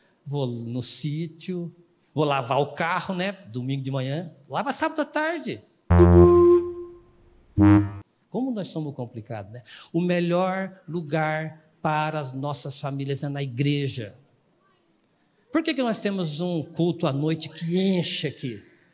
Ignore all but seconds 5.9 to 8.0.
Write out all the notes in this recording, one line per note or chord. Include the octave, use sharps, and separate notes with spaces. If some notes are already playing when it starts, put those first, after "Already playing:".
Already playing: F2
F4
F4
G2 D#4